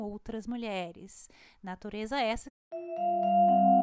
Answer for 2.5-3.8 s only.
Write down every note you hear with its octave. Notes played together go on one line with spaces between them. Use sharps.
F4 E5
G3 F5
G3 F5
C4 F#5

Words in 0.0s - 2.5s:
outras mulheres. Natureza essa